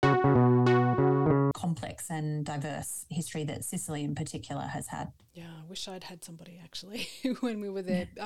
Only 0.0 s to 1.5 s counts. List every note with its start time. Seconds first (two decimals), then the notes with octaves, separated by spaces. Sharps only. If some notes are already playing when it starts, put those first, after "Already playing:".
0.03 C#3 F#4
0.24 C#3
0.36 B2
0.66 F#4
0.98 C#3
1.26 D#3
1.30 C#3